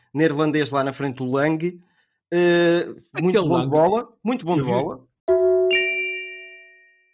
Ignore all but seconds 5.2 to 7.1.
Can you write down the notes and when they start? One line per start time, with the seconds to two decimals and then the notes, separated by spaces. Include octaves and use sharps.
5.28 F#4 E5
5.71 A#6 D7 F7